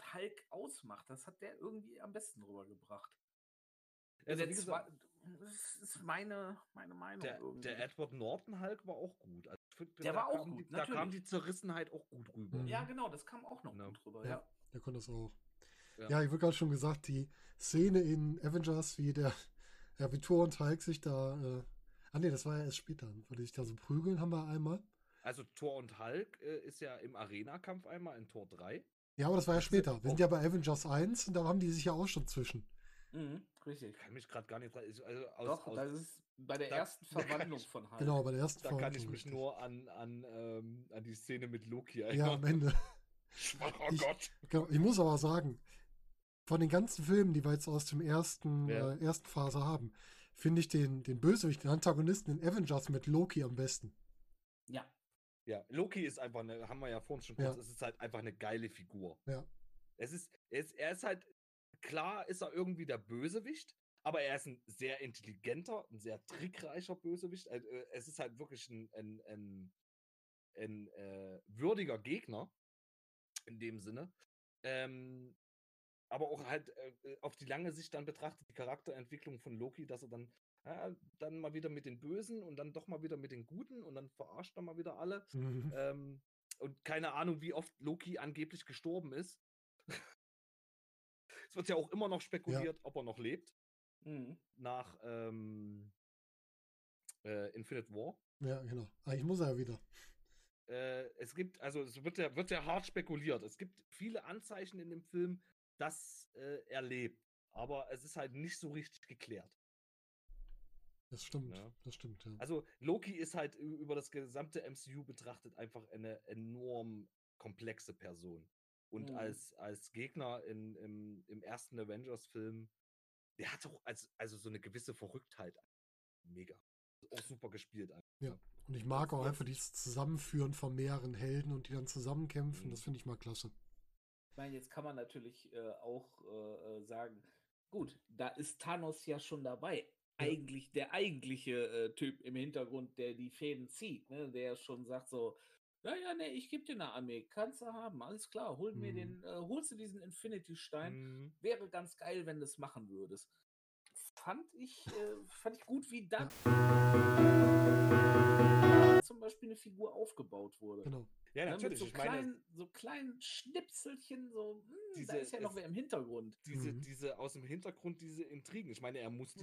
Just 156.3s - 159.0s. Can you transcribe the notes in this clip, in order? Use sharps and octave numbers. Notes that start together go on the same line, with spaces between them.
B2
B2
B2
B2 E4
B2
B2
B2
B2
B2
B2 F#4
E4
F#4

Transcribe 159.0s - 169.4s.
zum Beispiel eine Figur aufgebaut wurde. Genau. Ja, ne, natürlich. Ne, so, kleinen, so kleinen Schnipselchen, so, mh, hm, diese, da ist ja noch wer im Hintergrund. Diese, mhm. diese, aus dem Hintergrund, diese Intrigen. Ich meine, er muss mhm.